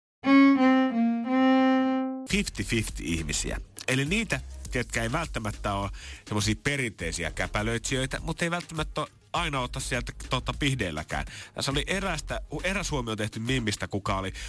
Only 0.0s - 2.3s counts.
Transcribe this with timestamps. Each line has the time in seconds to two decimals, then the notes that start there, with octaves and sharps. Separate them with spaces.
0.25 C#4
0.59 C4
0.94 A#3
1.28 C4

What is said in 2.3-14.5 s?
50-50 ihmisiä. Eli niitä, ketkä ei välttämättä ole semmoisia perinteisiä käpälöitsijöitä, mutta ei välttämättä ole aina ottaa sieltä tota, pihdeilläkään. Tässä oli erästä, eräs huomio tehty Mimmistä, kuka oli